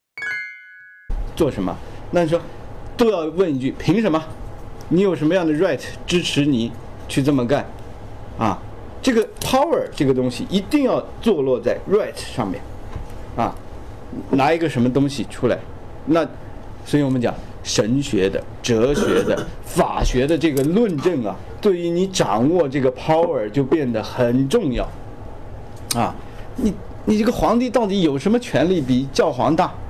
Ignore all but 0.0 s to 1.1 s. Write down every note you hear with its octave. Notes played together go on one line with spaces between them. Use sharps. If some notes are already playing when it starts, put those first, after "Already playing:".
F#6 G#6 C7 C#7